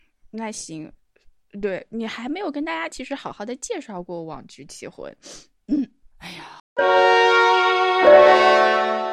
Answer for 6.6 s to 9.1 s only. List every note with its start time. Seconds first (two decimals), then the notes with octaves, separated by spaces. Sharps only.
6.79 F#4 A#4 C#5
8.03 A3 E4 C5 D5